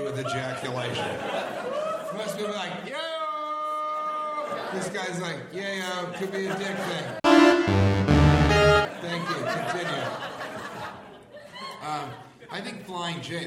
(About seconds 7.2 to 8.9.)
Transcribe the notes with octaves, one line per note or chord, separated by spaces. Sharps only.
D4 E4 F4
G2
D#2 D3
G#4 D#5 F6